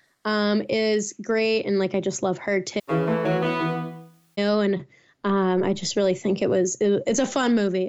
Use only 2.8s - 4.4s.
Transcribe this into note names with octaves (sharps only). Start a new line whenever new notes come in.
C#3 E3
E3 A3
E3 F#3
B3 E4
E3